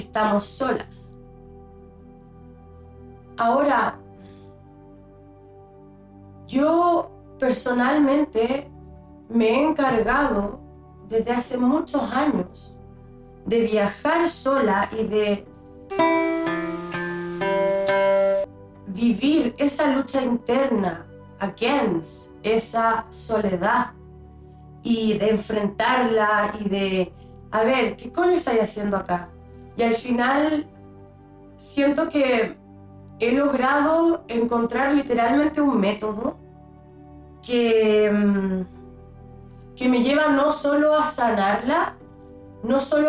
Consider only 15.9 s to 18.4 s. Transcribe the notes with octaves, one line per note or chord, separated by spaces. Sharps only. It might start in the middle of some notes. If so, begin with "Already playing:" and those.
Already playing: G4
E4
F3
F3
G3
G3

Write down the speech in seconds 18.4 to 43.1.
vivir esa lucha interna against esa soledad y de enfrentarla y de, a ver, ¿qué coño estoy haciendo acá? Y al final siento que he logrado encontrar literalmente un método que, mm, que me lleva no solo a sanarla, no solo